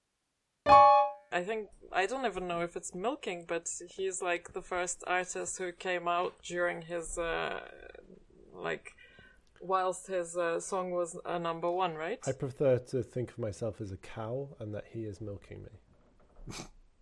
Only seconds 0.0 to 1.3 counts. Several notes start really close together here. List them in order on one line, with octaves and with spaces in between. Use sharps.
D5 G#5 C#6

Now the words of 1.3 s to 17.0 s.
I think I don't even know if it's milking, but he's like the first artist who came out during his uh, like whilst his uh, song was a number one, right? I prefer to think of myself as a cow, and that he is milking me.